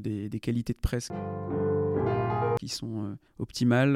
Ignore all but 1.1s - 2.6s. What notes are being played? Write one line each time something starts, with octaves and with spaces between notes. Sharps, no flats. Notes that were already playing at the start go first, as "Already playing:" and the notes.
Already playing: G2 D3 F3 F4
G2 D3 F3
C2 A#2 G3 G4
F4
G4
G#4
A#4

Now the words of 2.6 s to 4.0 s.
qui sont euh, optimales,